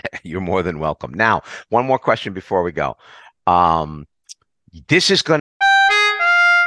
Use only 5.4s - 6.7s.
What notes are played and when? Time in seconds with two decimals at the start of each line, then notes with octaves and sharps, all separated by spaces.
5.61 G5
5.89 G#4
6.20 F5